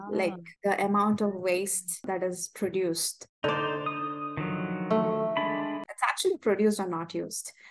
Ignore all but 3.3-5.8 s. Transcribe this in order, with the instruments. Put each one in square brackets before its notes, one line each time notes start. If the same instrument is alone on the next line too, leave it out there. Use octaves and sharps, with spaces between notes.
[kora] D3 D5 [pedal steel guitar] D#4 C5
[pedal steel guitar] D#6
D#3 F3 F#3
[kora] A3
[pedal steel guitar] G#3 D4 B5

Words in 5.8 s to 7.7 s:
It's actually produced or not used.